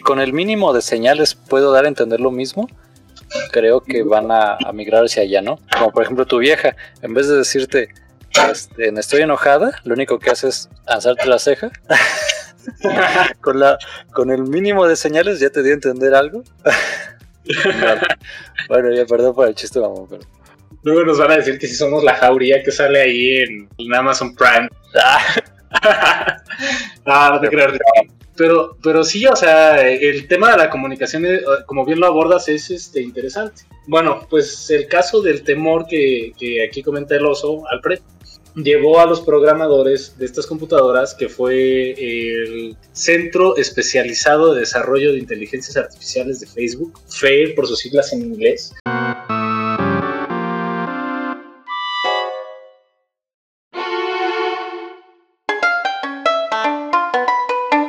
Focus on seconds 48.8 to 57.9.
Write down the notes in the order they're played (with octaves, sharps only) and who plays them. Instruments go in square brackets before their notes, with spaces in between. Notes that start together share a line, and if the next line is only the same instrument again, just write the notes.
[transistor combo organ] B2 A#3 F#4 C5 F#5
A2 A3 E5 C#6 D#6 E6
G2 C#3 F3 G3 C#4 G4
C#4 D4 F#4 G4 A4
F3 A#3 F4 G4
C4 D4 F4
[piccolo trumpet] B5 [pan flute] D6
[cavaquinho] F#4 G#4 C#5 [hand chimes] C5 D#5
[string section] F4 F#4 A4
[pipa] G#4
F5
G5
C#4
E5
A3
D4
F4
B3
B5
B4
D4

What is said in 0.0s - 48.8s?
con el mínimo de señales puedo dar a entender lo mismo, creo que van a, a, migrar hacia allá, ¿no? Como por ejemplo tu vieja, en vez de decirte, este, estoy enojada, lo único que hace es alzarte la ceja. con, la, con el mínimo de señales ya te di a entender algo. bueno, ya perdón por el chiste, vamos, pero... Luego nos van a decir que si somos la jauría que sale ahí en, en Amazon Prime. ah, no te creo. Pero, pero sí, o sea, el tema de la comunicación, eh, como bien lo abordas, es este, interesante. Bueno, pues el caso del temor que, que aquí comenta el oso, Alfred, llevó a los programadores de estas computadoras, que fue el Centro Especializado de Desarrollo de Inteligencias Artificiales de Facebook, FAIR por sus siglas en inglés,